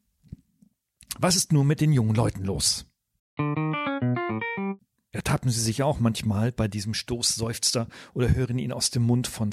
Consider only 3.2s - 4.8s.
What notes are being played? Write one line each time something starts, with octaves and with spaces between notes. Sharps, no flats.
D3
D#3
D4
C#4
B2
F4
A2
A#4
G3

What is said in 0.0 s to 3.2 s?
Was ist nur mit den jungen Leuten los?